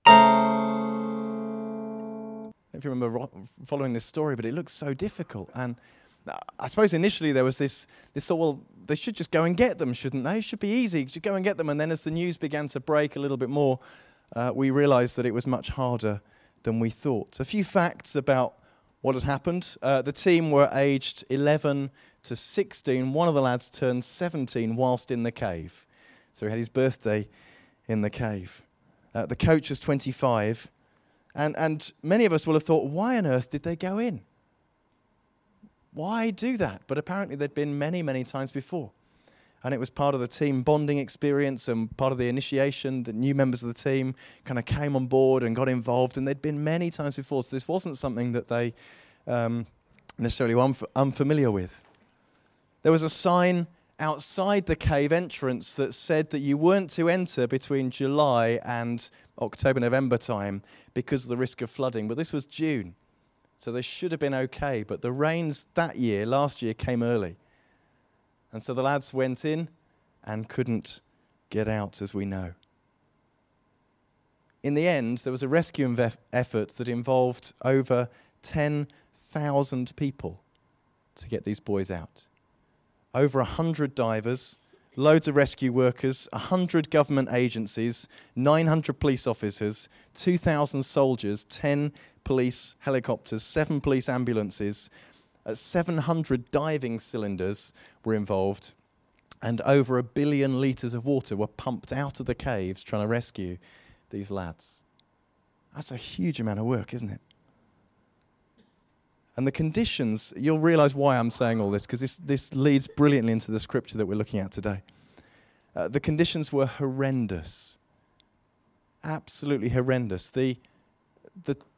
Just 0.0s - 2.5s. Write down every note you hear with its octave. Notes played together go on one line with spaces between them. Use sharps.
C#3 A3 C5 A#5